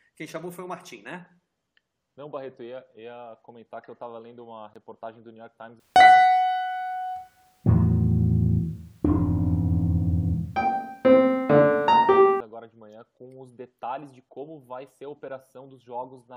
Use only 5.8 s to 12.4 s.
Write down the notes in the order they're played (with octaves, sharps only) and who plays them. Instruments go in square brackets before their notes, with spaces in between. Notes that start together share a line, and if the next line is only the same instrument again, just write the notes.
[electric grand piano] F#5 B6
[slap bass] E2 A2 D#3 F#3
E1 F2 G#2 D4
[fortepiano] G5
C4
D3
A#5
G4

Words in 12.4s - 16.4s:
agora de manhã com os detalhes de como vai ser a operação dos jogos na